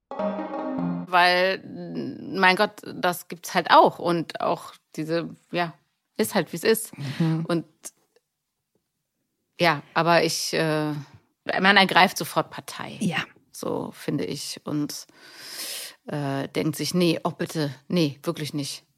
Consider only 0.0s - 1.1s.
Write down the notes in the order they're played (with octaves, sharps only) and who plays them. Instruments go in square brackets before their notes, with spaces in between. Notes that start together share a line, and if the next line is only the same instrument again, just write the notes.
[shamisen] C#4
[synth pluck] G3 [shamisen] D#4
[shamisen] C#4 [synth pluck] D#4
[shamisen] C#4
[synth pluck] C4 [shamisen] D#4
[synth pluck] F3 [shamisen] F4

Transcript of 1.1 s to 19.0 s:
Weil, mein Gott, das gibt's halt auch und auch diese, ja, ist halt, wie es ist. Mhm. Und ja, aber ich, äh, man ergreift sofort Partei. Ja. So finde ich. Und äh, denkt sich, nee, oh bitte, nee, wirklich nicht.